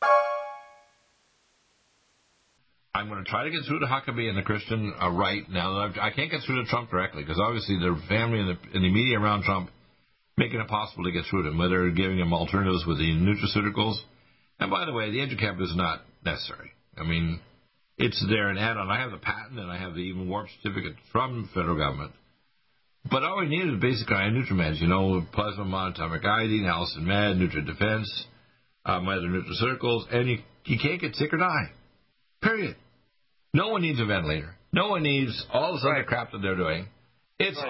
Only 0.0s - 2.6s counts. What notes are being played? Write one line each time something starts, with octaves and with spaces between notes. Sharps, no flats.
D5 F5 G#5 C#6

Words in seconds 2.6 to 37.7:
I'm going to try to get through to Huckabee and the Christian uh, right now. I can't get through to Trump directly because obviously their family and the, and the media around Trump making it possible to get through to him, whether giving him alternatives with the nutraceuticals. And by the way, the EduCap is not necessary. I mean, it's there an add-on. I have the patent and I have the even warp certificate from the federal government. But all we need is basically NutriMeds, you know, plasma monatomic iodine, Allicin Med, NutriDefense, uh, my other nutraceuticals, and you, you can't get sick or die. Period. No one needs a ventilator. No one needs all this other crap that they're doing. It's right.